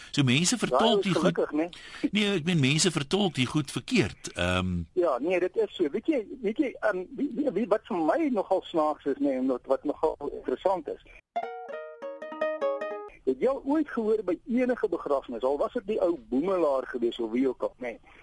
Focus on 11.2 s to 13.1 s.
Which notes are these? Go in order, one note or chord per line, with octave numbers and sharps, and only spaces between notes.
F5
A#4 F#5
C#5
A#4 D#5
D#4 C#5
D#5
D#4
D#5
G#4 C#5
D#5
G#4